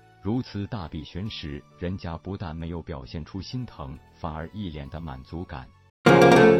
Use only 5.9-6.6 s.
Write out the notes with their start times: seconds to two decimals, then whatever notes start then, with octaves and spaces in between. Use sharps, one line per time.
6.06 C#2 C#3 F3 A#3
6.22 A#3
6.32 A#3
6.36 A3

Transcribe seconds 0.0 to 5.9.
如此大笔悬石，人家不但没有表现出心疼，反而一脸的满足感。